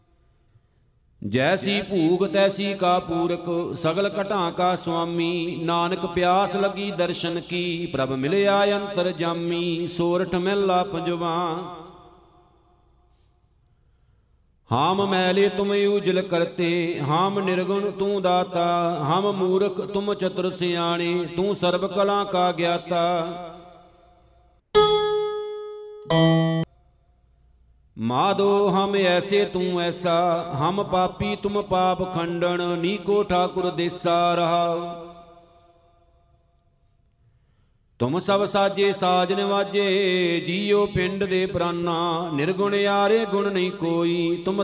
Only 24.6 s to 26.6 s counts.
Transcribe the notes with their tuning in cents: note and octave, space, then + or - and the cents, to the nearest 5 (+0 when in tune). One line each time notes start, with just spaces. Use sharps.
G#4 +20
E3 -20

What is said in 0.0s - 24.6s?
ਜੈਸੀ ਭੂਖ ਤੈਸੀ ਕਾ ਪੂਰਕ, ਸਗਲ ਘਟਾਂ ਕਾ ਸੁਆਮੀ, ਨਾਨਕ ਪਿਆਸ ਲਗੀ ਦਰਸ਼ਨ ਕੀ, ਪ੍ਰਭ ਮਿਲਿਆ ਅੰਤਰ ਜਾਮੀ, ਸੋਰਠ ਮਹਿਲਾ ਪੰਜਵਾ। ਹਾਮ ਮੈਲੇ ਤੁਮ ਉਜਲ ਕਰਤੇ, ਹਾਮ ਨਿਰਗੁਣ ਤੂੰ ਦਾਤਾ, ਹਮ ਮੂਰਖ ਤੁਮ ਚਤੁਰ ਸਿਆਣੇ, ਤੂੰ ਸਰਬ ਕਲਾ ਕਾ ਗਿਆਤਾ।